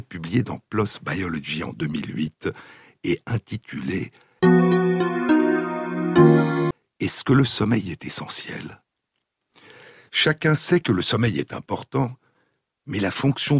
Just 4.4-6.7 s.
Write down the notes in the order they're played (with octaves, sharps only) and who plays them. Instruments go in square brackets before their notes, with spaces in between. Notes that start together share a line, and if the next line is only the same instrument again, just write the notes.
[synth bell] F3 B3 F#4
F#4
F4
D#4
D#3 A#3 C#4 F4